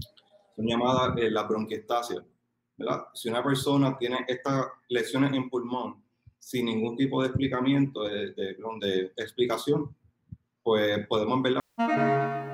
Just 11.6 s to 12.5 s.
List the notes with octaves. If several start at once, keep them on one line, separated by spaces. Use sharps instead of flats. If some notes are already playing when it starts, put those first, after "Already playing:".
A#3
D#4
C#3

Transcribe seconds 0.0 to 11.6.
son llamadas eh, la bronquiestasia. ¿verdad? Si una persona tiene estas lesiones en pulmón sin ningún tipo de explicamiento, de, de, de explicación, pues podemos